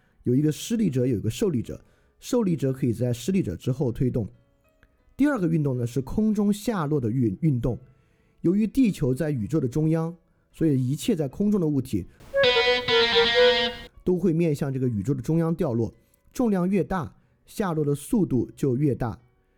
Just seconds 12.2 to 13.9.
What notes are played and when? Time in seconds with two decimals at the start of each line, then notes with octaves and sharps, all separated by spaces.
12.34 C#5
12.44 B3 B4
12.55 A#4
12.66 B4
12.89 B3 A#4
13.01 A#3
13.13 G3 A#4
13.25 A#3
13.35 B4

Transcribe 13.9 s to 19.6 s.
都会面向这个宇宙的中央掉落。重量越大，下落的速度就越大。